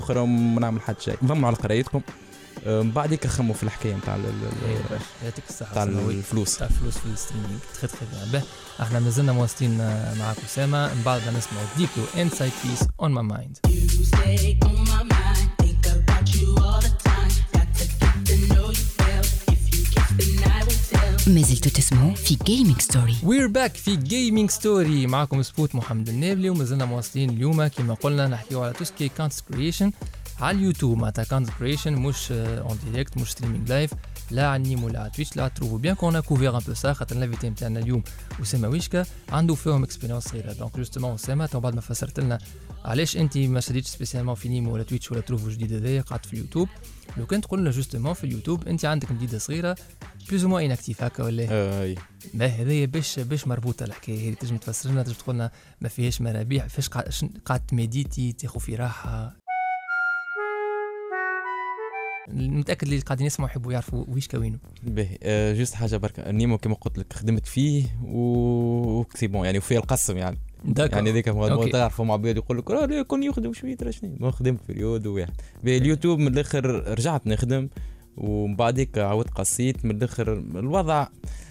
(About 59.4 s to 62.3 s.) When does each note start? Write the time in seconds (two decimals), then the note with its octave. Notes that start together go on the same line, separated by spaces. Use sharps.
59.47 F#5
59.88 F6
60.35 G#4
61.09 F#4
61.43 B5
61.77 A4
61.91 G5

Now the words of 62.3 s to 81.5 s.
متأكد اللي قاعدين يسمعوا يحبوا يعرفوا ويش كوينه باهي. آه جوست حاجة برك نيمو كما قلت لك خدمت فيه و سي بون يعني وفيه القسم يعني. داكور يعني هذيك أوكي. تعرفوا مع عباد يقول لك راه كون يخدم شوية ترى شنو؟ خدمت في ريود واحد باهي اليوتيوب من الآخر رجعت نخدم ومن بعديك عاودت قصيت من الآخر الوضع